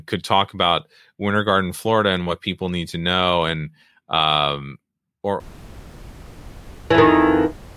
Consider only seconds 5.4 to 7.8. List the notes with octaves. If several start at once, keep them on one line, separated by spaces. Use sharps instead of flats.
F2 D#3 E3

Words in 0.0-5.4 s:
could talk about Winter Garden, Florida, and what people need to know, and um, or